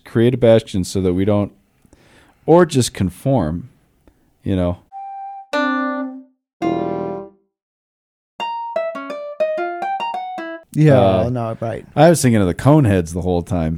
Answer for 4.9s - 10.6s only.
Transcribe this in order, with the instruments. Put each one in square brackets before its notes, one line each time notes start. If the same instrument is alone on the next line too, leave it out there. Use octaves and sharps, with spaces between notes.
[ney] G5
[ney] C4 [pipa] D4
[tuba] E1 [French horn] G3 [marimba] E4 [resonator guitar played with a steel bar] F4
[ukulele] A#5
E5
C#4
D5
D#5
F4
G5
A#5
F#5
E4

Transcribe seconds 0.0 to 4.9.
Create a bastion so that we don't, or just conform. You know.